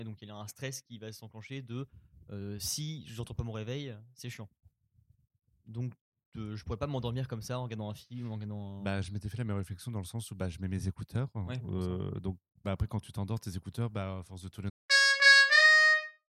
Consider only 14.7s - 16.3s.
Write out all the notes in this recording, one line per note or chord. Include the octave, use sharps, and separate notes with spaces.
C#5
C#5
D#5